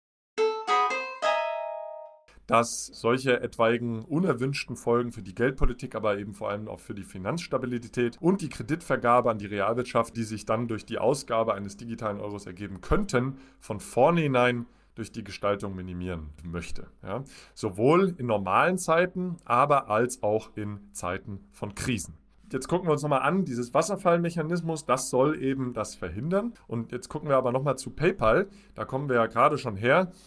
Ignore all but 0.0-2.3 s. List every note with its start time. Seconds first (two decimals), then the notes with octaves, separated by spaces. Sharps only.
0.38 A4
0.67 F#4 G#4 C5 B5
0.90 C5
1.22 D#5 E5 G#5 A#5